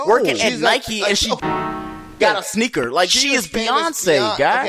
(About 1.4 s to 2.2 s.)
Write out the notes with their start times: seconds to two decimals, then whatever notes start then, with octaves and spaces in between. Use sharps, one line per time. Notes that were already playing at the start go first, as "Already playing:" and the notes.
1.42 D#3 F#3 A3 D#4